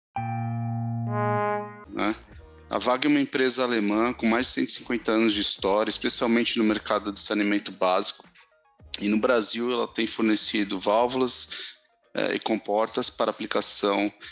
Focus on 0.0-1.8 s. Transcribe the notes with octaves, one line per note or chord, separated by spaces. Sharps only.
A#2 G5
G#3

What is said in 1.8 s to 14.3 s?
Né? A VAG é uma empresa alemã com mais de 150 anos de história, especialmente no mercado de saneamento básico. E no Brasil ela tem fornecido válvulas eh, e comportas para aplicação